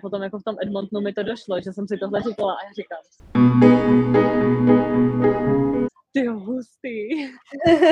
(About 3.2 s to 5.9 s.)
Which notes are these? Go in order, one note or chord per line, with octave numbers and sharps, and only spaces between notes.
B2
B3 D#4 G#4
B2
B3 D#4 G#4
B2
B3 D#4 G#4
B2
B3 D#4 G#4
C#3
B3